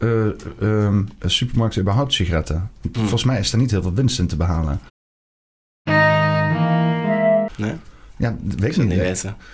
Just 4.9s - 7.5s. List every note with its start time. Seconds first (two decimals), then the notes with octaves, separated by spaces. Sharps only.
5.87 G#2 D#3 D#4
6.51 E3 A#3
7.04 G#3 E5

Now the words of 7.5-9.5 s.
Nee? Ja, dat weet ik niet. weten.